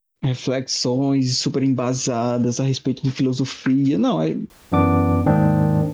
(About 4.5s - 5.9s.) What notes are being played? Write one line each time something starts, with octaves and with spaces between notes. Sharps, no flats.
F#2 E3 B3 D4 D6
D#2 G#2 D#3 A#3 C4 D4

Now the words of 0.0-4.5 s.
reflexões super embasadas a respeito de filosofia. Não, é,